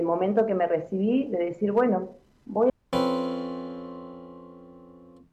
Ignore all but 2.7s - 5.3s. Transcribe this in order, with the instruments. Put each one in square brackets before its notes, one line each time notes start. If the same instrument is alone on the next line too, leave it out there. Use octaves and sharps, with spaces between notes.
[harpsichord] F2 C4 C#4 B4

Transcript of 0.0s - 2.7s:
el momento que me recibí de decir, bueno, voy